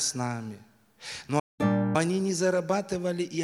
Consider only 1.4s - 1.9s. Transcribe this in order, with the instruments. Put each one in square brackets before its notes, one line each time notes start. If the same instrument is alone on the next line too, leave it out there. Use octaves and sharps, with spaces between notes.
[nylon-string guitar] A#2 G3 D4 D5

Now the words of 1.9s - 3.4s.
они не зарабатывали и